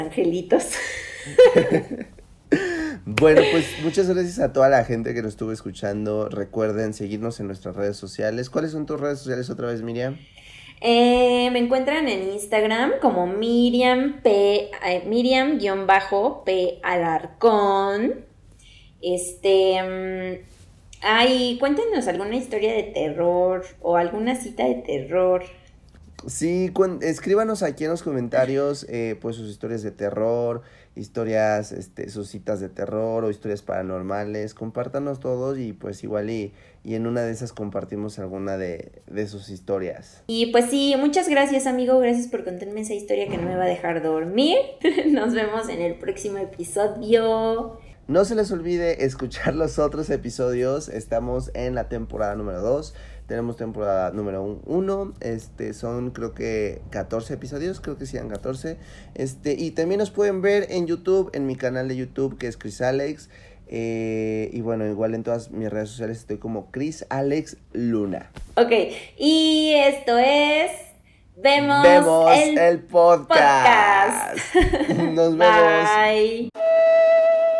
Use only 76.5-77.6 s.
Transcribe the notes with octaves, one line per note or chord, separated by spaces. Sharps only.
E5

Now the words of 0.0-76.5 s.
angelitos. Bueno, pues muchas gracias a toda la gente que nos estuvo escuchando. Recuerden seguirnos en nuestras redes sociales. ¿Cuáles son tus redes sociales otra vez, Miriam? Eh, me encuentran en Instagram como Miriam P, eh, Miriam-P Alarcón. Este, mm, ay, cuéntenos alguna historia de terror o alguna cita de terror. Sí, escríbanos aquí en los comentarios eh, pues sus historias de terror, historias, este, sus citas de terror o historias paranormales. Compártanos todos y pues igual y, y en una de esas compartimos alguna de, de, sus historias. Y pues sí, muchas gracias amigo, gracias por contarme esa historia que no me va a dejar dormir. Nos vemos en el próximo episodio. No se les olvide escuchar los otros episodios. Estamos en la temporada número 2. Tenemos temporada número 1. Este son creo que 14 episodios. Creo que sean 14. Este, y también nos pueden ver en YouTube, en mi canal de YouTube que es Chris Alex. Eh, y bueno, igual en todas mis redes sociales estoy como Chris Alex Luna. Ok, y esto es. Vemos, el, podcast. podcast. Nos vemos.